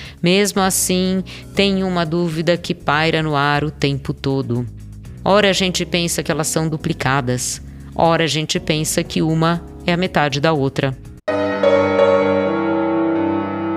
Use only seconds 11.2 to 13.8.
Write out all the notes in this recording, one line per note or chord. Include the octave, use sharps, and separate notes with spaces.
G2 B4 D#5
G2
A#4 C#5
G2
G2 A#4 C#5
G2
E3
E3
E3
G2
E3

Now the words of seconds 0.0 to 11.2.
mesmo assim, tem uma dúvida que paira no ar o tempo todo. Ora a gente pensa que elas são duplicadas, ora a gente pensa que uma é a metade da outra.